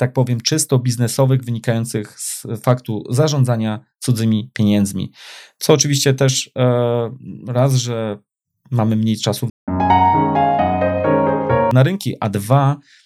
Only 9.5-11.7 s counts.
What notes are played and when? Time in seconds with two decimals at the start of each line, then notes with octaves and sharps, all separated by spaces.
9.68 F#2
9.80 G#5
9.90 F#5 A#5
10.13 D#3 G#3 C#4
10.35 F5 G#5
10.59 F#2 D#5 F#5
10.81 C5 D#5
11.04 D#3 G#3 C#4 A#4 C#5
11.26 G#4 C5
11.49 A#2 A#4 C#5